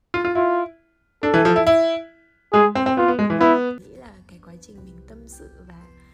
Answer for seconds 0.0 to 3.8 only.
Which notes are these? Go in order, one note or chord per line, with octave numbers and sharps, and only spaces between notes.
F4
F4
E4 F4
D4 A4
E3
F3
E4
E4
G#3 G#4
C4
C4
B3 F4
B3
G#3
E3
B3 E4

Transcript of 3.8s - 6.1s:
nghĩ là cái quá trình mình tâm sự và